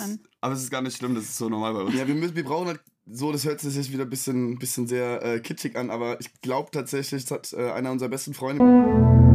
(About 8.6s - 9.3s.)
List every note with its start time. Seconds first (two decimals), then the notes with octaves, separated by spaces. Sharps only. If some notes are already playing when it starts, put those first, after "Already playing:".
Already playing: B3
8.85 F#1 E2 B2 A3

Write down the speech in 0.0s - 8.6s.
Aber es, aber es, ist gar nicht schlimm, das ist so normal bei uns. Ja, wir müssen, wir brauchen halt so, das hört sich jetzt wieder ein bisschen, bisschen sehr äh, kitschig an, aber ich glaube tatsächlich, das hat äh, einer unserer besten Freunde